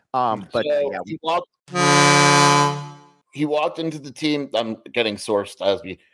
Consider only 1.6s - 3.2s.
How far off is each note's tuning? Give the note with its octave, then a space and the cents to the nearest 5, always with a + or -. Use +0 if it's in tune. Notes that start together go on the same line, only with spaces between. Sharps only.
D3 -30 F3 +30